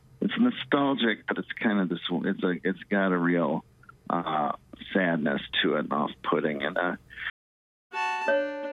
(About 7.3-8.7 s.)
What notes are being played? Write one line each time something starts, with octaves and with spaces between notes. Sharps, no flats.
F#4 A5
D4 C#5